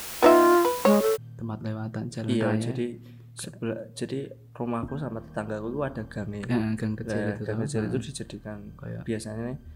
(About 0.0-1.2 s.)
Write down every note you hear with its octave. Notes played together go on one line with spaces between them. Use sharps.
B3 D#4 F4 E5
B4
G#3 C#5
A4